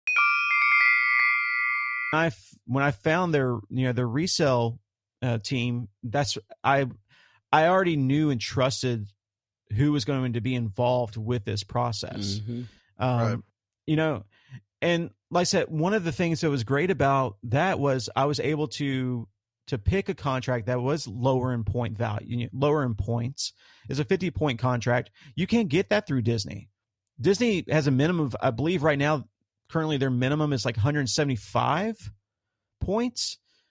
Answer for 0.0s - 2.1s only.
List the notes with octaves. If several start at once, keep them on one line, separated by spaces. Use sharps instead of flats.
D#7
D6 F6 D7
C7
C#7
C7
B6
C7
B6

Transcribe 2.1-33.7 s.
I when I found their you know their resale uh, team, that's I I already knew and trusted who was going to be involved with this process. Mm-hmm. Um, right. You know, and like I said, one of the things that was great about that was I was able to to pick a contract that was lower in point value, lower in points, is a 50 point contract. You can't get that through Disney. Disney has a minimum of, I believe right now, currently their minimum is like 175 points.